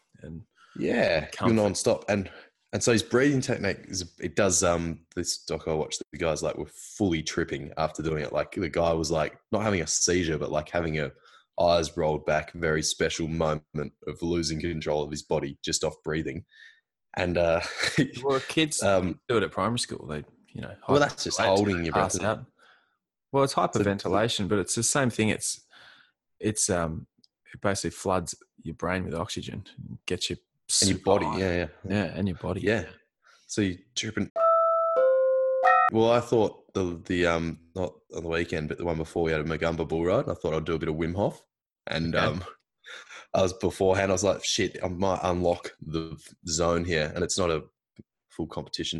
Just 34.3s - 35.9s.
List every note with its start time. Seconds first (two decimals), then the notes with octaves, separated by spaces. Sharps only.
34.36 E5 D#6 E6
34.96 C5
35.63 F5 F#5 D#6 E6 A#6